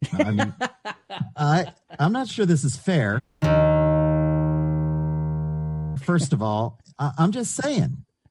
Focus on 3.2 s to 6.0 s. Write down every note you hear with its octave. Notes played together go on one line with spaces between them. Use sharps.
D#2 D#3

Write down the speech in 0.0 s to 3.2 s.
I mean, I, I'm not sure this is fair.